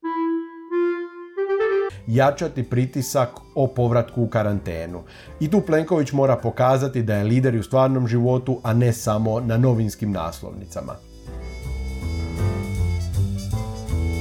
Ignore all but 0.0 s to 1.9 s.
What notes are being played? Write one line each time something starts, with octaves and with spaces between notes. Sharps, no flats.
E4
F4
G4
G4
A4
G4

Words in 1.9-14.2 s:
jačati pritisak o povratku u karantenu. I tu Plenković mora pokazati da je lider u stvarnom životu, a ne samo na novinskim naslovnicama.